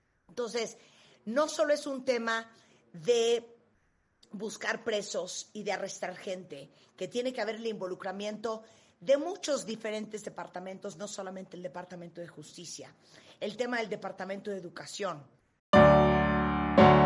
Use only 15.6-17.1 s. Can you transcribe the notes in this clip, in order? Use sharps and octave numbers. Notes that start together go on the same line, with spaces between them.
D2 D3 F#3 D5
D2 D3 F#3 C#5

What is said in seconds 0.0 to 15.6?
Entonces, no solo es un tema de buscar presos y de arrestar gente, que tiene que haber el involucramiento de muchos diferentes departamentos, no solamente el Departamento de Justicia, el tema del Departamento de Educación,